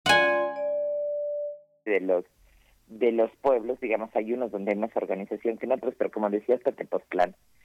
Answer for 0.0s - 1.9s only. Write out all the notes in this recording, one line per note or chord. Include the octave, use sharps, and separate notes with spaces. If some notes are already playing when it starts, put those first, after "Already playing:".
F4 D5 F#5 G#5 C6
D5